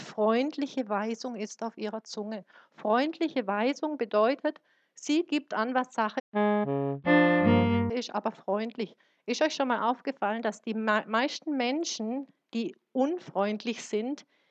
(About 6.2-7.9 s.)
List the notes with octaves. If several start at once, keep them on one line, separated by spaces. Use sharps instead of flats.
G#3
C#3
F3 D4
G2 A#3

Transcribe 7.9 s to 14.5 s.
ist, aber freundlich. Ist euch schon mal aufgefallen, dass die meisten Menschen, die unfreundlich sind,